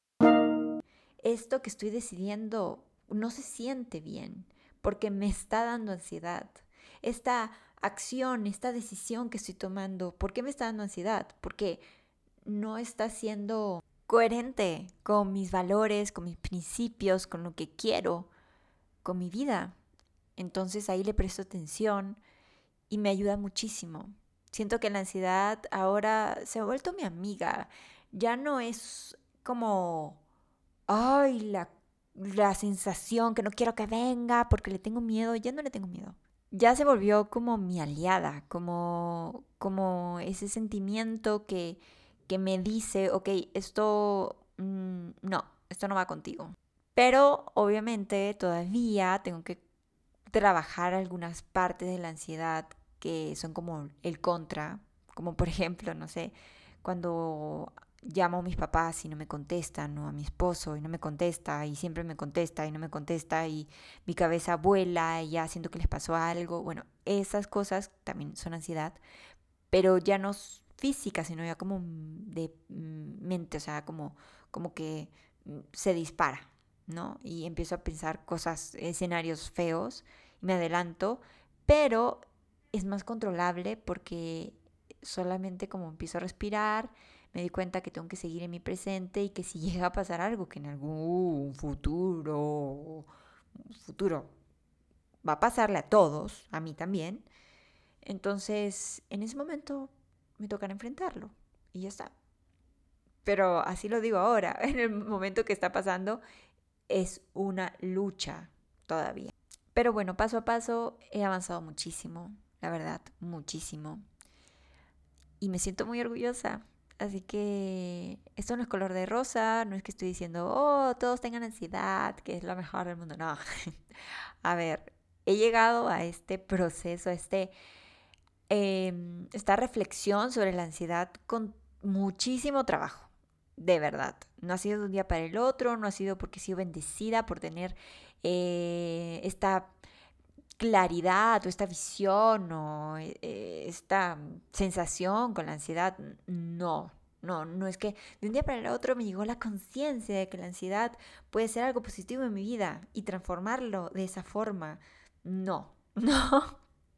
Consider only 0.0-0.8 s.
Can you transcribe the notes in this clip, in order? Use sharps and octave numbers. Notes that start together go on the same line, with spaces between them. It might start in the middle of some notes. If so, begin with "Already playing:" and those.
A#3 D#4 F5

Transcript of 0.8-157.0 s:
esto que estoy decidiendo no se siente bien porque me está dando ansiedad. Esta acción, esta decisión que estoy tomando, ¿por qué me está dando ansiedad? Porque no está siendo coherente con mis valores, con mis principios, con lo que quiero, con mi vida. Entonces ahí le presto atención y me ayuda muchísimo. Siento que la ansiedad ahora se ha vuelto mi amiga. Ya no es como, ay, la, la sensación que no quiero que venga porque le tengo miedo. Ya no le tengo miedo. Ya se volvió como mi aliada, como, como ese sentimiento que, que me dice, ok, esto mm, no, esto no va contigo. Pero obviamente todavía tengo que trabajar algunas partes de la ansiedad que son como el contra, como por ejemplo, no sé, cuando llamo a mis papás y no me contestan, o a mi esposo y no me contesta, y siempre me contesta y no me contesta, y mi cabeza vuela y ya siento que les pasó algo. Bueno, esas cosas también son ansiedad, pero ya no física, sino ya como de mente, o sea, como, como que mm, se dispara, ¿no? Y empiezo a pensar cosas, escenarios feos, y me adelanto, pero es más controlable porque solamente como empiezo a respirar, me di cuenta que tengo que seguir en mi presente y que si llega a pasar algo que en algún futuro, futuro va a pasarle a todos, a mí también, entonces en ese momento me tocará enfrentarlo y ya está. Pero así lo digo ahora, en el momento que está pasando es una lucha todavía. Pero bueno, paso a paso he avanzado muchísimo, la verdad, muchísimo. Y me siento muy orgullosa. Así que esto no es color de rosa, no es que estoy diciendo, oh, todos tengan ansiedad, que es lo mejor del mundo. No. a ver, he llegado a este proceso, a este, em, esta reflexión sobre la ansiedad con muchísimo trabajo, de verdad. No ha sido de un día para el otro, no ha sido porque he sido bendecida por tener eh, esta claridad o esta visión o eh, esta sensación con la ansiedad. No, no, no es que de un día para el otro me llegó la conciencia de que la ansiedad puede ser algo positivo en mi vida y transformarlo de esa forma. No, no,